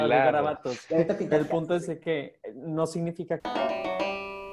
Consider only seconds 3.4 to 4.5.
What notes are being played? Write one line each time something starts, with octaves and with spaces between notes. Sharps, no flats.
B3
A#3 C#4 F#4 C#5 E5 G5
G3
F#3
G3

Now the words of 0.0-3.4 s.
hacer garabatos. El punto es que no significa